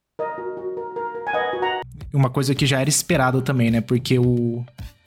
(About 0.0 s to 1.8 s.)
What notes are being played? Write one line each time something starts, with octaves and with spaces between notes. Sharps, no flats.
A#4 D#5
F#4
F#4
A#4
A#4
A#4
G#5
B4 D#5 F#5
F#4
F#5 A#5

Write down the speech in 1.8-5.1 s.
Uma coisa que já era esperado também, né? Porque o,